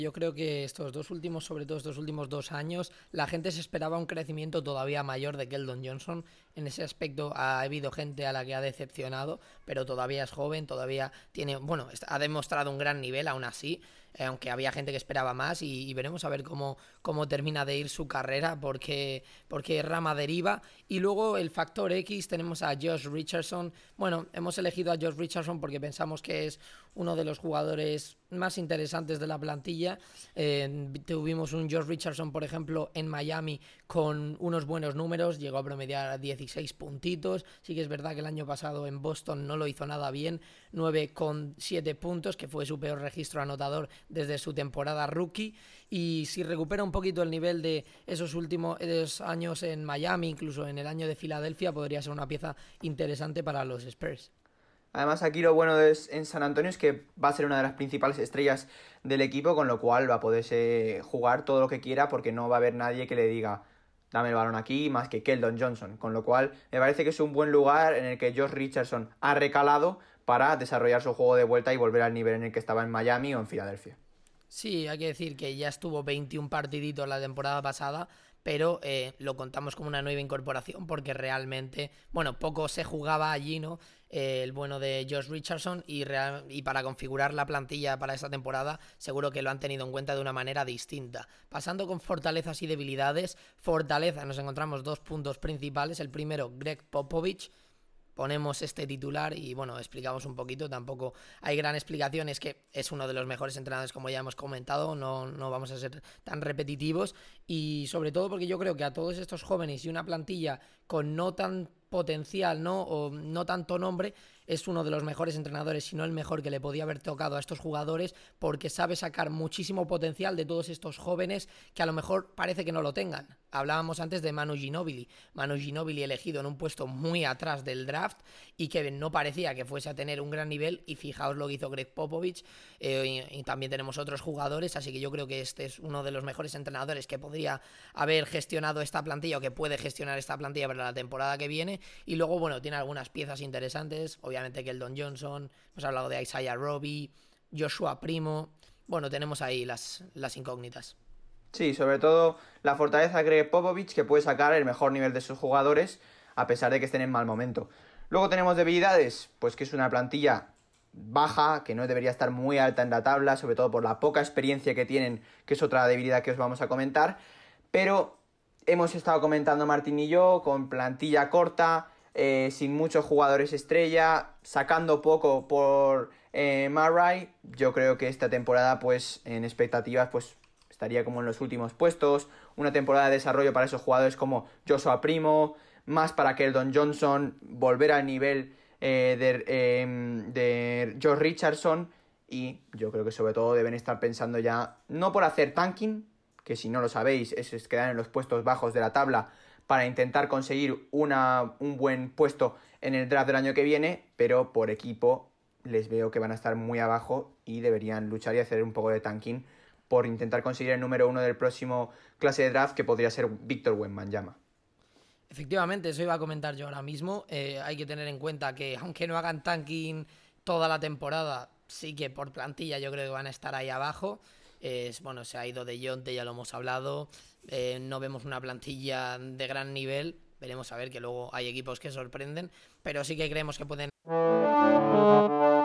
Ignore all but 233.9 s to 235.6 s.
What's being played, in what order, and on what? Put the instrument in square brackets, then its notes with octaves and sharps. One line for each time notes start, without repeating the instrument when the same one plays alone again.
[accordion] E3
A2
D4
A2
D3
G#3
D3
D3
D4